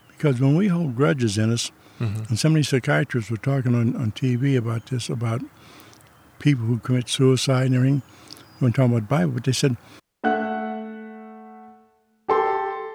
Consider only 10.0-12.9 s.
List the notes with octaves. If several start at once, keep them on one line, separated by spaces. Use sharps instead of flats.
A3 E5 F#5 F#6
G4 A4 C6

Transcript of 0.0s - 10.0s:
because when we hold grudges in us, Mm-hmm. and so many psychiatrists were talking on, on TV about this, about people who commit suicide and everything. We weren't talking about the Bible, but they said